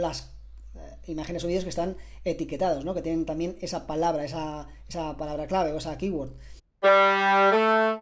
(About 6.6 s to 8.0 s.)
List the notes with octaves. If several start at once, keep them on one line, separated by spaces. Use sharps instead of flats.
G3
A3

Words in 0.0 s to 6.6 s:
las imágenes o vídeos que están etiquetados, ¿no? Que tienen también esa palabra, esa palabra clave o esa keyword.